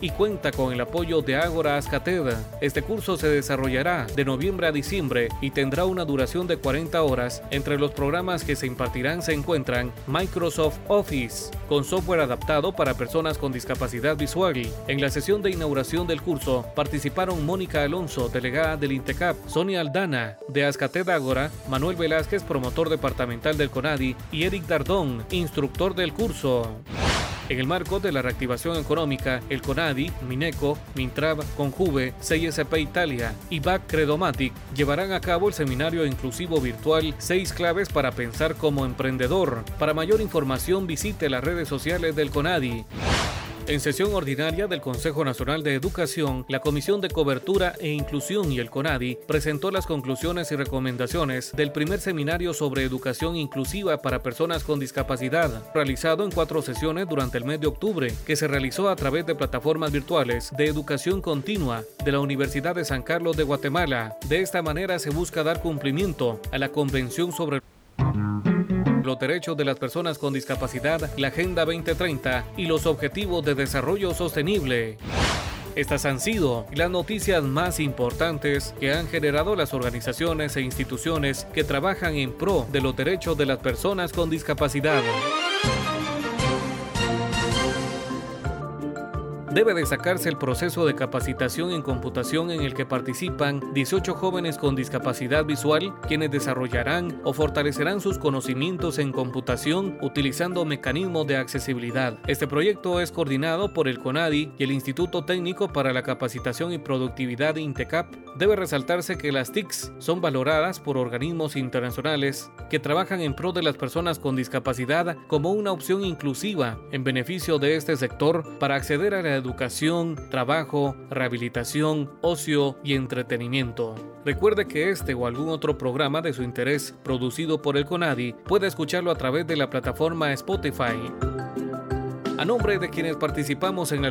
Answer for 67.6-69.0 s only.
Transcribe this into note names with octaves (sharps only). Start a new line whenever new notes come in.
G#1 D#2 C3 D#3
G#2
F3 F#3 G#3
A#1 F#3
C#3 A3 A#3 C4